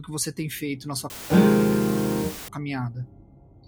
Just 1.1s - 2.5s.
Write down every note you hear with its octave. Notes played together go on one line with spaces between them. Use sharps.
D#2 C3 D#3 F3 G3 G#3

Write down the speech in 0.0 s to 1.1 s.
que você tem feito na sua